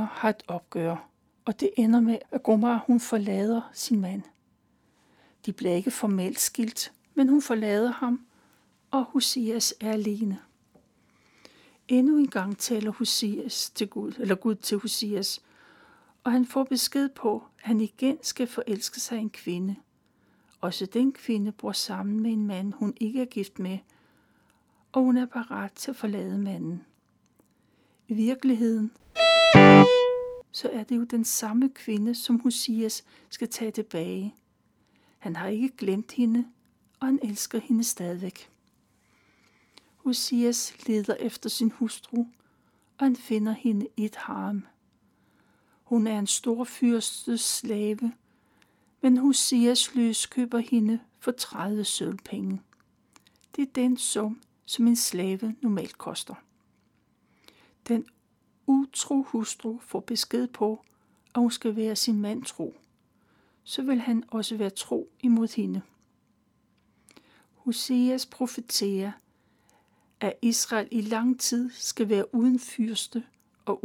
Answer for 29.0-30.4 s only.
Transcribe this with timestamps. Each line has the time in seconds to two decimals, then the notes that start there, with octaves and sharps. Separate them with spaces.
29.18 E5
29.55 D3 G3 D4 G4 B4